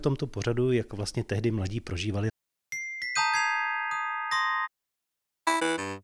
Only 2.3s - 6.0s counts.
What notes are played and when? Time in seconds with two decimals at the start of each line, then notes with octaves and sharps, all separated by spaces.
2.72 C7
3.02 B6
3.16 A5 A#5 D#6 G6 D#7
3.34 G#6 C7 F7
3.91 D#6
4.31 C6 D#6 A#6
5.47 E4
5.61 E3
5.78 G2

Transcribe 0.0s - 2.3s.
v tomto pořadu, jak vlastně tehdy mladí prožívali